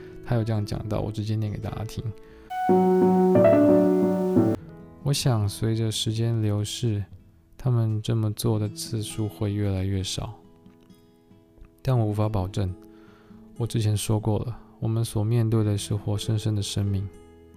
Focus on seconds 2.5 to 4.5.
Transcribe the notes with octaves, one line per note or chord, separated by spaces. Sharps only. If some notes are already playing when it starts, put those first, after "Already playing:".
Already playing: F#5
F#3
F#3
A2 D5
E5
D4 D5
F#3
F#3
A2